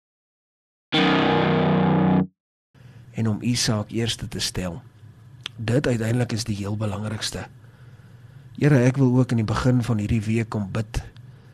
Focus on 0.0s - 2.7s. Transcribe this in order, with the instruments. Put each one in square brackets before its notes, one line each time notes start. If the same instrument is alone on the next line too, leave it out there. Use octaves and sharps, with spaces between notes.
[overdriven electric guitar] F#2 D#3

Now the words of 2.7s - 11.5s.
en om U saak eerste te stel. Dit uiteindelik is die heel belangrikste. Here, ek wil ook in die begin van hierdie week kom bid